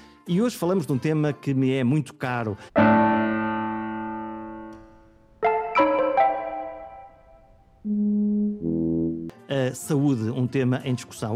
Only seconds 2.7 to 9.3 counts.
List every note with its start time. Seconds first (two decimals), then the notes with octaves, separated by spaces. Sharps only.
2.76 A2 D4 E5
5.43 A4 F5 A5
5.75 D#4 C#5 B5 E6 D7
5.99 C5
6.17 E5 G5
7.85 G#3
8.61 E2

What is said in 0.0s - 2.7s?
E hoje falamos de um tema que me é muito caro,